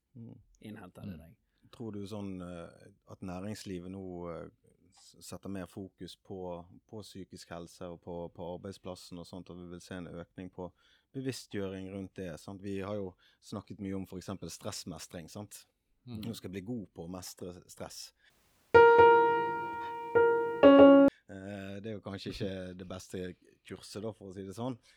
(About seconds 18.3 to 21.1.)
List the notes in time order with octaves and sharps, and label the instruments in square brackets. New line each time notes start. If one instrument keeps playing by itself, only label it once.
[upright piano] A#4
A#4
A#4
C#4
C#4